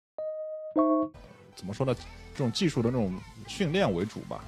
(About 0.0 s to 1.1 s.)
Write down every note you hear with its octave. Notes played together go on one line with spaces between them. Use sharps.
D#5
D#4 C5 E5 C#6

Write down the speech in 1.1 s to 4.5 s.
怎么说呢，这种技术的那种训练为主吧。